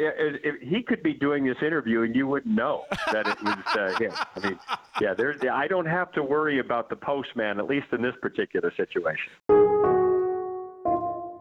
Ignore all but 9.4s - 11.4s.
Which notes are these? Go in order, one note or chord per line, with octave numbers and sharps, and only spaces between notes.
G#4
F#4
F4